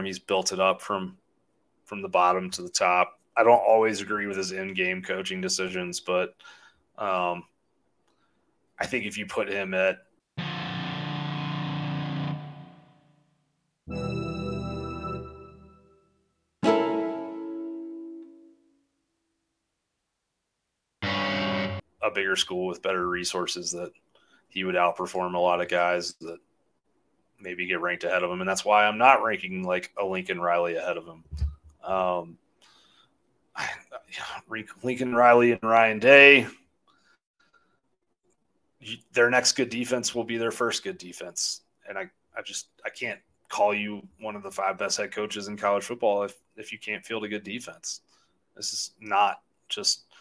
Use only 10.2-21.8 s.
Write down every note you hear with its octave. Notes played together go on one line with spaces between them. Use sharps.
F2 D3
D#2 B2 E3 G3 E6
C#4 E4 A4 A#4
G2 C#4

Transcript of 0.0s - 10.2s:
He's built it up from from the bottom to the top. I don't always agree with his in-game coaching decisions, but um, I think if you put him at